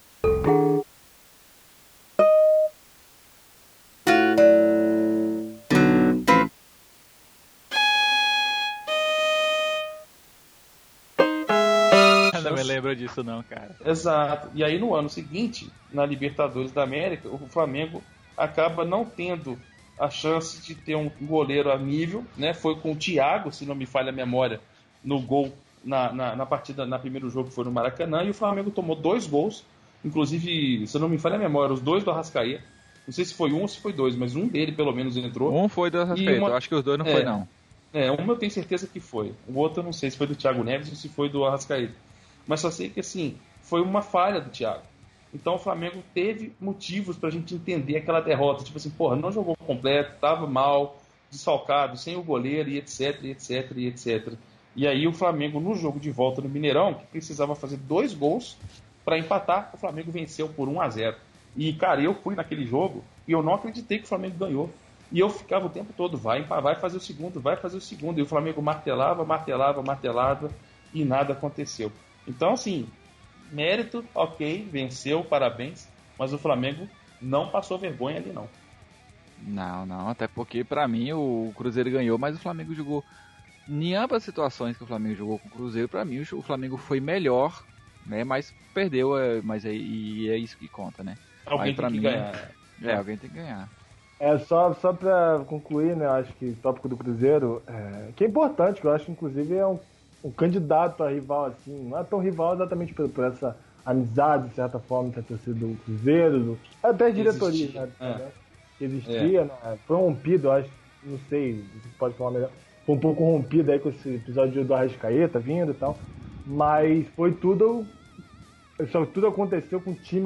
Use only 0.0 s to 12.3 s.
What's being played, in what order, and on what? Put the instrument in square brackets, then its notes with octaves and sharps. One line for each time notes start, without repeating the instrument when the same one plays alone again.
[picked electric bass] F1 C2 [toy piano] A4
[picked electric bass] D#3 D4 [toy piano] E4 G#4 F#5
[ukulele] D#5
[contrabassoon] A2 [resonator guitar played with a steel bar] F4 F#4
[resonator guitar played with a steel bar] F#3 [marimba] D5
[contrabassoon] B1 [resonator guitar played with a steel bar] D3 F#3
[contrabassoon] A1 [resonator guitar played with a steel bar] F3 C4 B4
[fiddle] G#5
D#5
[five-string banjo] D#4 C5
[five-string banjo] G#3 [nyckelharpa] E5
[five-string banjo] G3 [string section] D#6 F6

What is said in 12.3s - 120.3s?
chance. não me lembro disso não, cara. Exato. E aí no ano seguinte, na Libertadores da América, o Flamengo acaba não tendo a chance de ter um goleiro a nível, né? Foi com o Thiago, se não me falha a memória, no gol na, na, na partida, na primeiro jogo que foi no Maracanã, e o Flamengo tomou dois gols, inclusive, se não me falha a memória, os dois do Arrascaeta. Não sei se foi um ou se foi dois, mas um dele pelo menos entrou. Um foi do Arrascaeta, uma... eu acho que os dois não é, foi não. É, uma eu tenho certeza que foi. O outro eu não sei se foi do Thiago Neves ou se foi do Arrascaeta. Mas só sei que assim, foi uma falha do Thiago. Então o Flamengo teve motivos pra gente entender aquela derrota. Tipo assim, porra, não jogou completo, tava mal, desfalcado, sem o goleiro e etc, e etc, e etc. E aí o Flamengo no jogo de volta no Mineirão, que precisava fazer dois gols para empatar, o Flamengo venceu por 1 a 0. E cara, eu fui naquele jogo e eu não acreditei que o Flamengo ganhou. E eu ficava o tempo todo, vai, vai fazer o segundo, vai fazer o segundo. E o Flamengo martelava, martelava, martelava e nada aconteceu. Então, assim, mérito, ok, venceu, parabéns. Mas o Flamengo não passou vergonha ali, não. Não, não, até porque para mim o Cruzeiro ganhou, mas o Flamengo jogou. Em ambas as situações que o Flamengo jogou com o Cruzeiro, para mim o Flamengo foi melhor, né? Mas perdeu, é, mas é, e é isso que conta, né? Alguém tem que mim, ganhar. É, alguém tem que ganhar. É, só, só pra concluir, né, acho que o tópico do Cruzeiro, é, que é importante, que eu acho que inclusive é um, um candidato a rival, assim, não é tão rival exatamente por, por essa amizade, de certa forma, entre a torcida do Cruzeiro, do, até a diretoria, né, é. né, que existia, é. né, foi rompido, acho, não sei, se pode falar melhor, foi um pouco rompido aí com esse episódio do Arrascaeta vindo e tal, mas foi tudo só tudo aconteceu com o time